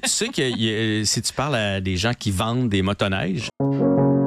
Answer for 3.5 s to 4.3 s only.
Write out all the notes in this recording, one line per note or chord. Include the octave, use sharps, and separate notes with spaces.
C#3
F#3 A#3 C#4
C#3